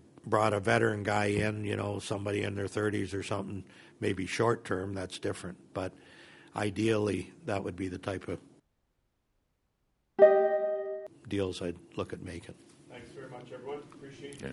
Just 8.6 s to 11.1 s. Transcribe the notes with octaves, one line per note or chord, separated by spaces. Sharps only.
G4 D#5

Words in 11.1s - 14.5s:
deals I'd look at making. Thanks very much, everyone. Appreciate yeah.